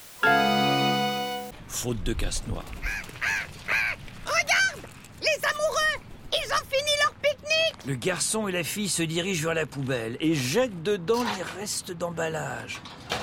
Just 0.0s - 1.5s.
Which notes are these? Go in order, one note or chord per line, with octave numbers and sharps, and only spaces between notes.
C#2 A4 B4 F5 F#5 D#6 F6 G#6